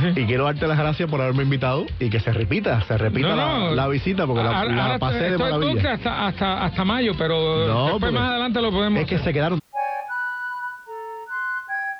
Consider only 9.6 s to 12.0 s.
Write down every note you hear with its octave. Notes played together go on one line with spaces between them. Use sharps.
C#5 D5 G5 G#5
B5 F#6
A4 A#5
C6 F#6
G5 G#6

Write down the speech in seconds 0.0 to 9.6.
Y quiero darte las gracias por haberme invitado y que se repita, se repita No, la, no. la visita porque la, Ahora- la ahora pasé de maravilla. hasta, hasta, hasta mayo, pero No, después más adelante lo podemos Es que se quedaron